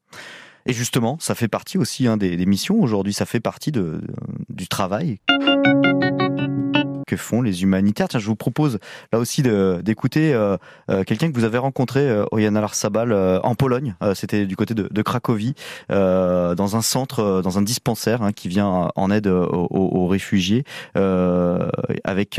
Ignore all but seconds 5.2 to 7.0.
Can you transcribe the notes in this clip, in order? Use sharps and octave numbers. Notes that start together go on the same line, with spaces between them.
C#4 F5
C#4 F5
C#3 F#5
F#3 F5
C#3 F#4
C#3 F#4
C#3 D4
C#3
C#3 D4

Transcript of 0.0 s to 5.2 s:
Et justement, ça fait partie aussi hein, des, missions aujourd'hui, ça fait partie du travail